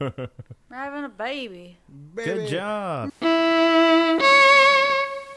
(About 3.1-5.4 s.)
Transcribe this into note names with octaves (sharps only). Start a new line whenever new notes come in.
E4
C#5